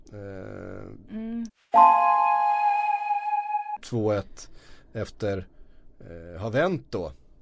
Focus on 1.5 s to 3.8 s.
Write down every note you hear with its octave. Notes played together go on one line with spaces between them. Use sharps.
F5 G#5 A5 C6